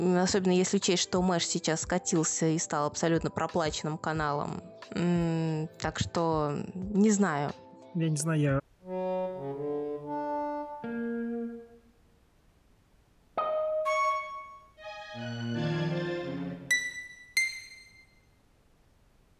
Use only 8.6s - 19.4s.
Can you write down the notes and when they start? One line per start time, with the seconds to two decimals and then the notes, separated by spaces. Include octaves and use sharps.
8.83 F#3
9.34 C#3
9.52 D3
10.04 D4
10.84 A#3
13.37 D#5
13.86 C#6
14.76 D#5 G#5
15.13 A#2 F#6
15.53 F2 D#3 F4 D5 A5 G#6
15.88 F4 C5 A6
16.21 F2 C#3
16.71 B6
17.37 C7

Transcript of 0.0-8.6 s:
особенно если учесть, что Mash сейчас скатился и стал абсолютно проплаченным каналом так что не знаю. Я не знаю, я